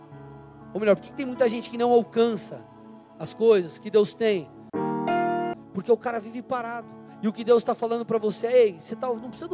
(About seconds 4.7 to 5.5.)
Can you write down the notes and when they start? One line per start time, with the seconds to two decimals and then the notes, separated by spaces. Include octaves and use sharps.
4.73 D#3 G3 A#3
5.07 F4 F5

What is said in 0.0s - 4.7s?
Ou melhor, por que tem muita gente que não alcança as coisas que Deus tem?